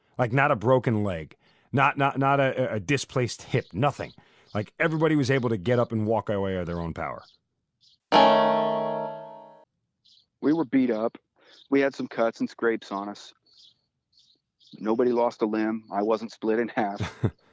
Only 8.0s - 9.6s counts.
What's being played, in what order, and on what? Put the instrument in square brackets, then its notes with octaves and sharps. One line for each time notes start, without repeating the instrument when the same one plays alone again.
[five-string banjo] D#3 A3 C#4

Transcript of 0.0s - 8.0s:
Like not a broken leg, not not not a, a displaced hip, nothing. Like everybody was able to get up and walk away of their own power.